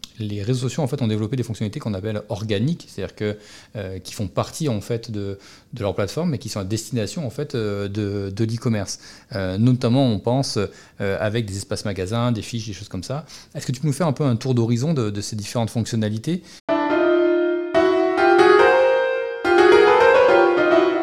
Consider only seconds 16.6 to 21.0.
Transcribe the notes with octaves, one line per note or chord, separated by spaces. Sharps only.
D4 E4
D#4 F4
E4 F#4
F4 G4
F#4 G#4
A#4 C5
F4 G4
F#4 G#4
G#4 A#4
A4 B4
A#4 C5
B4 C#5
F4 G4
D#4 F4
E4 F#4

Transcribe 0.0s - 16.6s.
les réseaux sociaux en fait, ont développé des fonctionnalités qu'on appelle organiques, c'est-à-dire euh, qui font partie en fait, de, de leur plateforme, mais qui sont à destination en fait, de, de l'e-commerce. Notamment, on pense avec des espaces magasins, des fiches, des choses comme ça. Est-ce que tu peux nous faire un peu un tour d'horizon de, ces différentes fonctionnalités